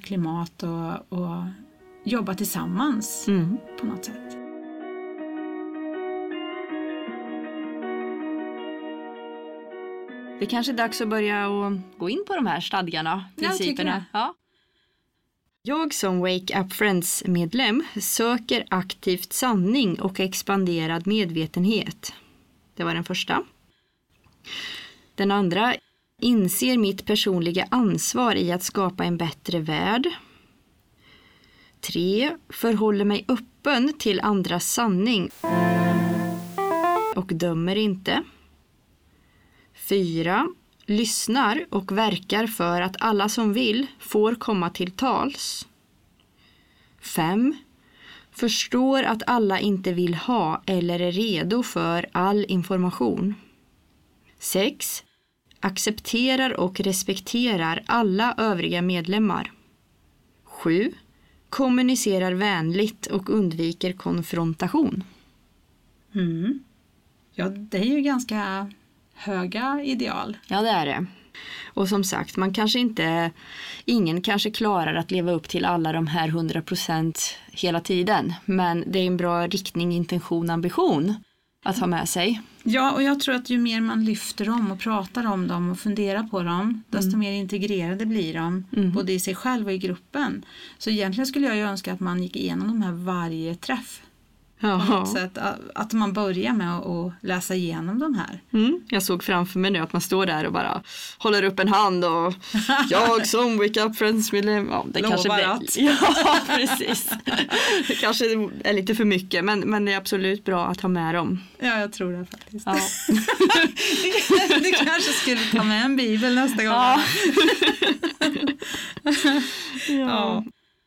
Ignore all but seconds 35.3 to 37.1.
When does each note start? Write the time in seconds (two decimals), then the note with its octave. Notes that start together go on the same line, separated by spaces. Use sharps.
35.44 A2 F3 C4 E4 F4
36.58 G4
36.71 E4
36.84 F4
36.96 A4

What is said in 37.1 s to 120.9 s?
och dömer inte. 4. Lyssnar och verkar för att alla som vill får komma till tals. 5. Förstår att alla inte vill ha eller är redo för all information. 6. Accepterar och respekterar alla övriga medlemmar. 7. Kommunicerar vänligt och undviker konfrontation. Mm. Ja, det är ju ganska höga ideal. Ja, det är det. Och som sagt, man kanske inte, ingen kanske klarar att leva upp till alla de här 100% hela tiden. Men det är en bra riktning, intention, ambition att ha med sig. Ja, och jag tror att ju mer man lyfter dem och pratar om dem och funderar på dem, desto mer integrerade blir de, Mm. både i sig själv och i gruppen. Så egentligen skulle jag ju önska att man gick igenom de här varje träff. Något sätt, att- man börjar med att att läsa igenom de här. Mm, jag såg framför mig nu att man står där och bara håller upp en hand och jag som Wake Up Friends medlem. Ja, det Lovar kanske blir, att. Ja, precis. Det kanske är lite för mycket men, men det är absolut bra att ha med dem. Ja, jag tror det faktiskt. Ja. du kanske skulle ta med en bibel nästa gång. Ja. Ja.